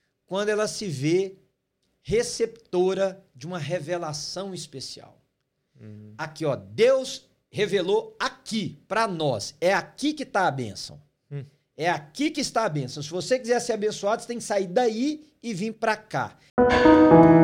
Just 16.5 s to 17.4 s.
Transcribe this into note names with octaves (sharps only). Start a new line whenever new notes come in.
B3
D#4
E3